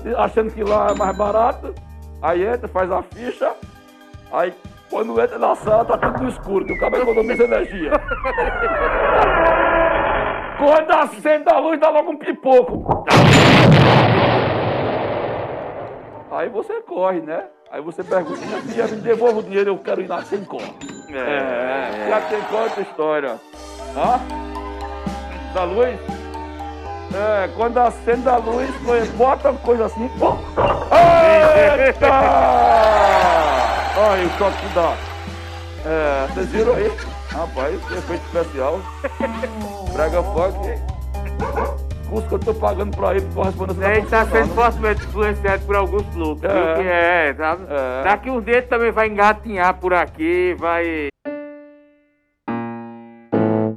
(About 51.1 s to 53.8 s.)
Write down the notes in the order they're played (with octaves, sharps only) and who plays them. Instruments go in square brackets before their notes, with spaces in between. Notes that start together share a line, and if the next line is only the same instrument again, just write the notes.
[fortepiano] D4
A#2
[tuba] A2 [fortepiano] E3 F3 B3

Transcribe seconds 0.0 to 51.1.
Achando que lá é mais barato, aí entra, faz a ficha, aí quando entra na sala tá tudo escuro, que o cabelo economiza energia. Quando acende a luz, dá logo um pipoco. Aí você corre, né? Aí você pergunta, minha filha, me devolva o dinheiro, eu quero ir na Tencor. É, é, é. a Tencor é outra história. Hã? Da luz? É, quando acende a luz, bota coisa assim. Eita! Olha o choque que dá. É, vocês viram aí? Rapaz, efeito especial. Brega Funk. Custo que eu tô pagando pra ir pro correspondência Ele tá sendo fortemente influenciado por alguns lucros, é. Que é, sabe? É. Daqui uns dias também vai engatinhar por aqui, vai.